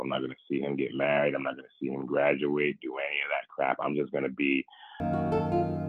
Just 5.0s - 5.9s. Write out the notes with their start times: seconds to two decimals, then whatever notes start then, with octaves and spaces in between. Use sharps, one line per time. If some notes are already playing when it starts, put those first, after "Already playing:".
Already playing: F#2 D#3 A#3
5.13 F#4
5.32 A4
5.52 F4